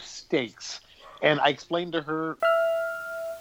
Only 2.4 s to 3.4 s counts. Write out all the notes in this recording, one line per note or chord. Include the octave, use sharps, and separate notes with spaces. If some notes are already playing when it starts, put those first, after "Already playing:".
E5 F6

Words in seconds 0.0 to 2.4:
stakes. And I explained to her